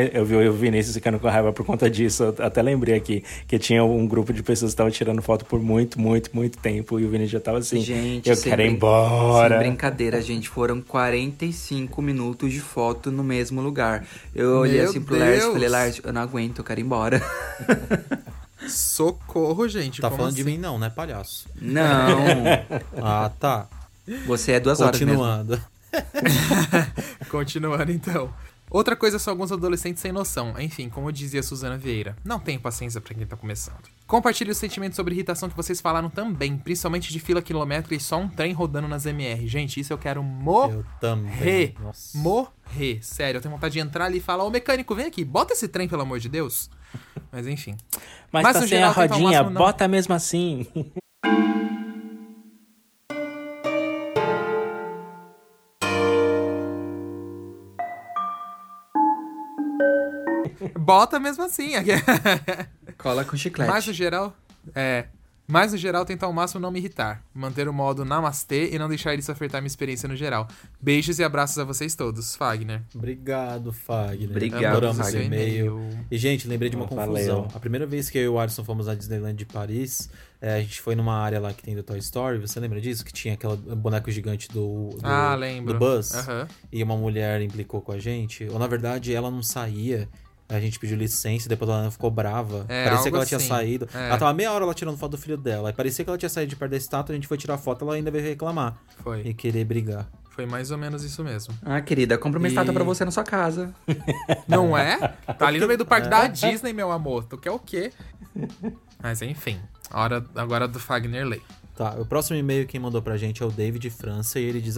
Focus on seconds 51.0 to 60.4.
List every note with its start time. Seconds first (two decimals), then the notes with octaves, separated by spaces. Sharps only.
51.24 G#3 A3 B3 D#4 E4 A4
53.10 D4
53.64 D#4 D5
54.16 F3 G3 G#3 A4
55.82 G2 F4 A#4 D5 D#5
57.79 F5
58.16 D6
58.95 D#4
59.58 D4
59.80 C#5
60.27 E4